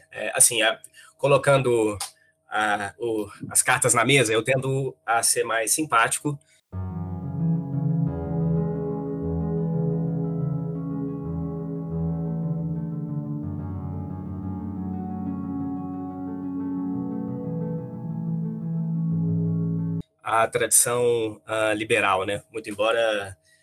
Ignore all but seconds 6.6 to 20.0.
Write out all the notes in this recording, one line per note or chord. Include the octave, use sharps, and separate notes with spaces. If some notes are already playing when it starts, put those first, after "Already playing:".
F#2
E3
E3
C#3
E3
E3
C#3
C#3
E2
G#3
E2
G#3
C#4
G#3
G#3
E2
G#3
B3
C#3
G#3
C#3
E4
C#3
C#3
C#4
G#3
C#4
E2
C#4
G#3
C#4
E2
A3
A3
D3
D3
A3
D3
D3
D3
F#2
F#2
D3
A3
F#2
F#2
F#2
A3
F#3
F#4
C#4
C#4
F#3
F#3
C#4
F#4
C#4
A3
C#4
A3
F#3
B2
A3
B2
E3
A3
E3
E3
E3
E3
A3
E3
A3
C#4
G#2
G#2
C#4
A3
A3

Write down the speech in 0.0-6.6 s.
é, assim, é, colocando a, o, as cartas na mesa, eu tendo a ser mais simpático